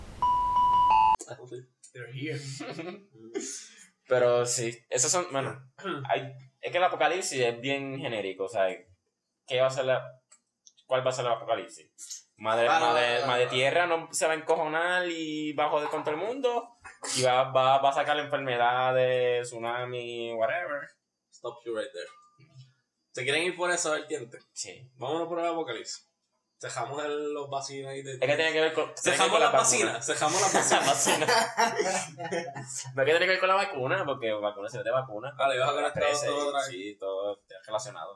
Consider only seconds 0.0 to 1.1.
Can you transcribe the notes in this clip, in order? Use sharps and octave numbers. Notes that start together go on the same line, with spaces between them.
B5
B5
B5
A5